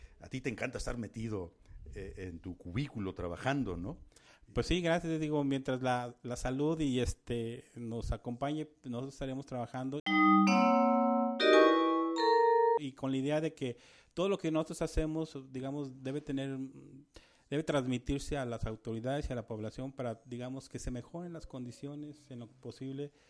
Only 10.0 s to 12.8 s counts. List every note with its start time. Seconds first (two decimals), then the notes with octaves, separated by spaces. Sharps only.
10.06 G3 D#4 D#6
10.47 A#3 C4 C#5 F#5 E6
11.39 D#4 F#4 G4 A#4 D5 D#5
11.53 E4 B4 G#5 C#6
12.16 A4 A#4 A#5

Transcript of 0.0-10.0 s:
a ti te encanta estar metido eh, en tu cubículo trabajando, ¿no? Pues sí, gracias, digo, mientras la, la salud y este nos acompañe, nosotros estaremos trabajando